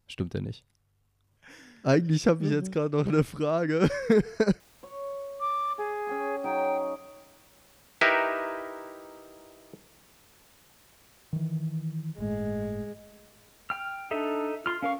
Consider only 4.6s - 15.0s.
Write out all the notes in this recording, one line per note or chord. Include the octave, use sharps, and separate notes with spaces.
C#5
D6
G#4 G#5
C#4 G5 C#6
F#3 D#4 G#4 G5
D#4 E4 G4 A#4 B4 E5
D#3 E3
G1 A2 G#3
G5 F6
D4 D#4 A4 E5
F4 C6 F6
C#4 A#4 F5 C#6